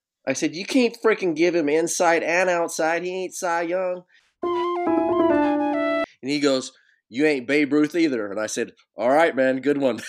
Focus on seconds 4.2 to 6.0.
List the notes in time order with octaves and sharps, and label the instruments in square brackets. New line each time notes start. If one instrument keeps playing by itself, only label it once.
[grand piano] F4 [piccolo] C6
[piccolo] B5
C6
F5
[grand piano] E4 [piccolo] G#5
[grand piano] E4
[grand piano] F4 [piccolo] C6
[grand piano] E4 [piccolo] B5
[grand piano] D4 [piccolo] A5
[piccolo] G#5
G#5
E5